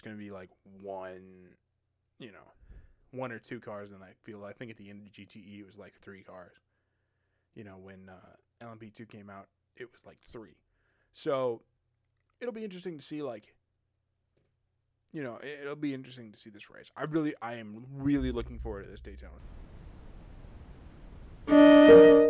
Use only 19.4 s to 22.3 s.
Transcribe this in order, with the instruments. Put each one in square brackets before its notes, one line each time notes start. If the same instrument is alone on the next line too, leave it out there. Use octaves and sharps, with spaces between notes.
[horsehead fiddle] D4 D#5
[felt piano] A#4